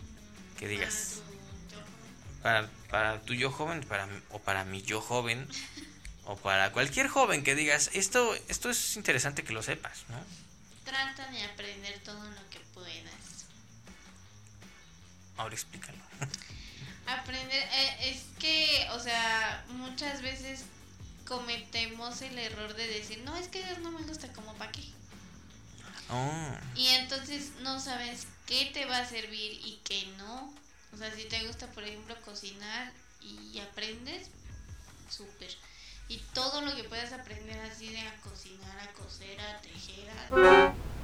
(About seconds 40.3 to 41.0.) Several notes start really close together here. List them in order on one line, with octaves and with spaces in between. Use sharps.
C4 F#4 F#3 C#4 G4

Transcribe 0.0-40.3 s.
Que digas, para, para tu yo joven para, o para mi yo joven o para cualquier joven que digas, esto, esto es interesante que lo sepas, ¿no? Trata de aprender todo lo que puedas. Ahora explícalo. Aprender, eh, es que, o sea, muchas veces cometemos el error de decir, no, es que Dios no me gusta, como para qué. Oh, Y entonces no sabes qué te va a servir y qué no. O sea, si te gusta, por ejemplo, cocinar y aprendes, súper. Y todo lo que puedas aprender así de a cocinar, a coser, a tejer, a